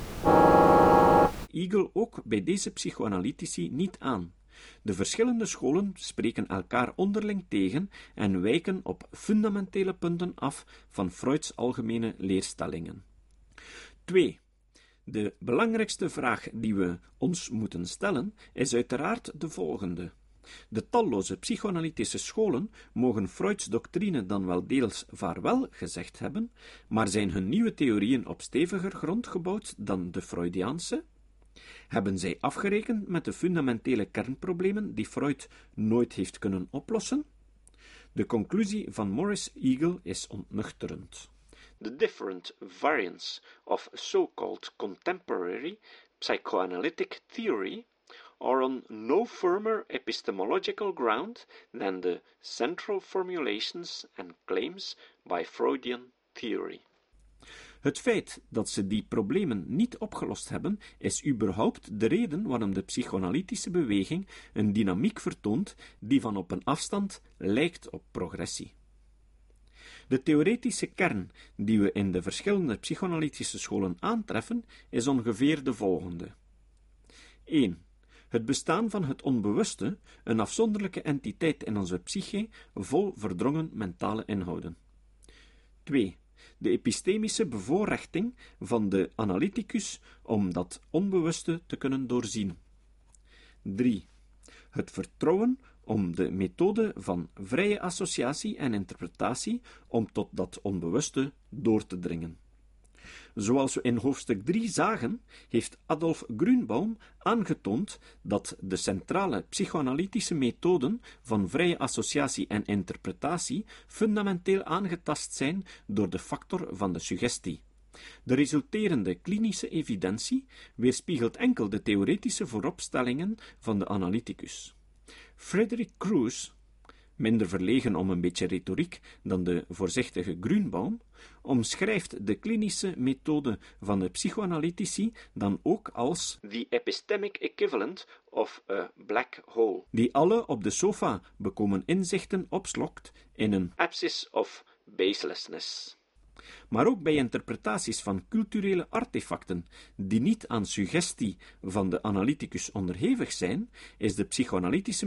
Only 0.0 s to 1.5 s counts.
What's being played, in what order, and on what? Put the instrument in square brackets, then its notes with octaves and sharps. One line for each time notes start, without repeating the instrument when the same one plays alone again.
[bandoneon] F2 G#2 D#3 E3 F#3 C#4